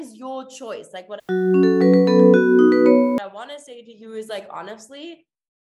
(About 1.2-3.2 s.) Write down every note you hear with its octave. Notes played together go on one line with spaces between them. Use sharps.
F#3 F#4
C#4
A4
F#3 B4
B4
B3 A4
A4
B3 F#4
D#4
B4
B3 C#5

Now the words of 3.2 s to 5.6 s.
i want to say to you is like honestly